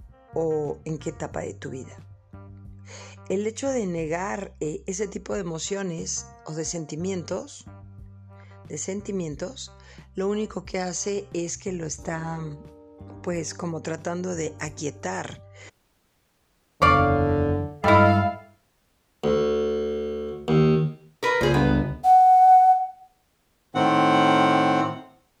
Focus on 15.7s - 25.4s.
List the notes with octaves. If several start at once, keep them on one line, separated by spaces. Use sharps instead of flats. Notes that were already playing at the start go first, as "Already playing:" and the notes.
F#1 E2 D3 C#5 D5 F5
G2 G3 G#3 E4 A4 D#5 F5
D2
D#2
A#4 B4
C#2 A#2 G#4 C5
G1 B3
F#5
A2 D#3 C4 F#5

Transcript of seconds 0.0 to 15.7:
o en qué etapa de tu vida. El hecho de negar eh, ese tipo de emociones o de sentimientos, de sentimientos, lo único que hace es que lo está pues como tratando de aquietar,